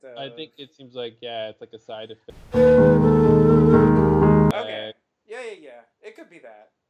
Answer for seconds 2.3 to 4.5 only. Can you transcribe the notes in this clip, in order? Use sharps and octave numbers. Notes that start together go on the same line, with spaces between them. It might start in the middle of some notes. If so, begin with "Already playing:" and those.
D#2 B4
D#3 G#3
D#2 A4
D#3 G#3
D#2
D#3 G#3
D#2 G4
D#3 G#3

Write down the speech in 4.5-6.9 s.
Okay. Yeah, yeah, yeah. It could be that.